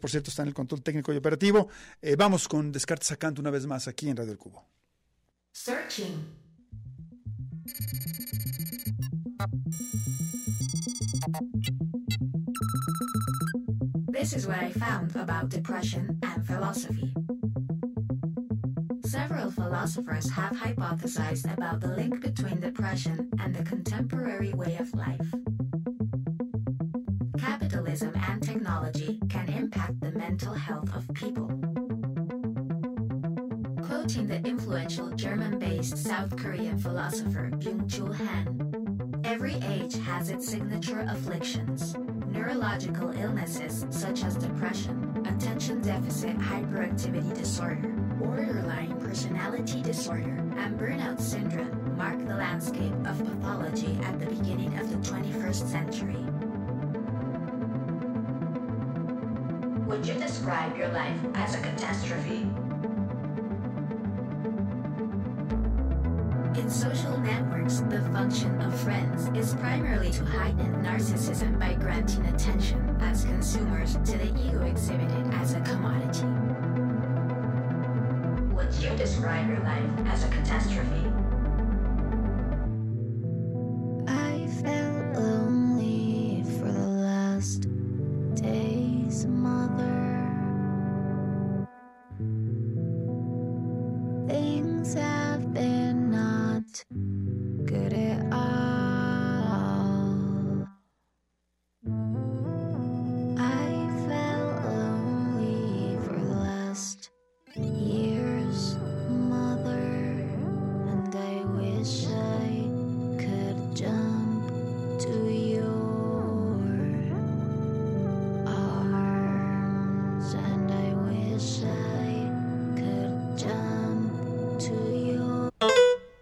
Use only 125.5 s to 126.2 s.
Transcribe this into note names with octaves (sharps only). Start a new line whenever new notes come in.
A3
C5
B4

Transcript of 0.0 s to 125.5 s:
por cierto, está en el control técnico y operativo. Eh, vamos con Descartes Sacant una vez más aquí en Radio El Cubo. Searching. This is what I found about depression and philosophy. Several philosophers have hypothesized about the link between depression and the contemporary way of life. Capitalism and technology can impact the mental health of people. Quoting the influential German based South Korean philosopher Byung Chul Han, every age has its signature afflictions neurological illnesses such as depression, attention deficit hyperactivity disorder, borderline personality disorder, and burnout syndrome mark the landscape of pathology at the beginning of the 21st century. Would you describe your life as a catastrophe? In social networks, the function of friends is primarily to heighten narcissism by granting attention as consumers to the ego exhibited as a commodity. Would you describe your life as a catastrophe?